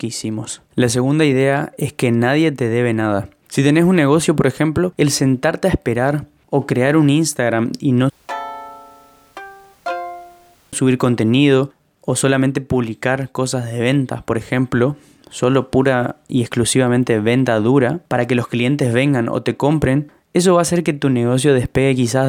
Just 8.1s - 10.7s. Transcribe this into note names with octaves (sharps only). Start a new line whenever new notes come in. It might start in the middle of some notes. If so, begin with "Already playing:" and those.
C#3 B3 A4
G4
F4 C5 F5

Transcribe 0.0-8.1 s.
que hicimos. La segunda idea es que nadie te debe nada. Si tenés un negocio, por ejemplo, el sentarte a esperar o crear un Instagram y no